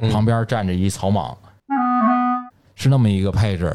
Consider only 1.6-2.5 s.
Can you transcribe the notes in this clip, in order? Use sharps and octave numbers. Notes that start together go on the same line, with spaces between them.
C#4
B3
A3
B3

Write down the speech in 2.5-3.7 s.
是那么一个配置。